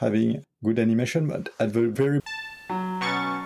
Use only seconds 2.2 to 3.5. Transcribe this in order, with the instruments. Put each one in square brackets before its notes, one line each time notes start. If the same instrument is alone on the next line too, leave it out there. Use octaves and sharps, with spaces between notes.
[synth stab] A5
[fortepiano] F#3
[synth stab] B2 C#6 A6 [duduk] C#4